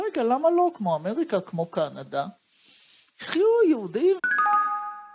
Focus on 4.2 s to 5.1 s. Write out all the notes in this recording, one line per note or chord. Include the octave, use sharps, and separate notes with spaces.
F#6
G#6
D#6
G#5
D#6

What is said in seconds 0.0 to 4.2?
רגע, למה לא כמו אמריקה, כמו קנדה? יחיו יהודים